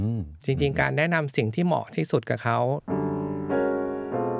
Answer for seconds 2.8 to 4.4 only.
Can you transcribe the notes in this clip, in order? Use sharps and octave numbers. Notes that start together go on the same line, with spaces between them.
F#2 D3 G3
G#3 C#4 F#4 A#4 C#5
B2 G#3 C4 F4 A4